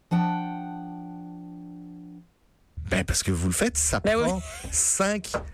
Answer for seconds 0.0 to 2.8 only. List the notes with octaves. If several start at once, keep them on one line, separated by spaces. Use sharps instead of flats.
F3 D4 F#5 G5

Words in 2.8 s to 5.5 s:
Ben, parce que vous le faites, ça Ben prend oui. cinq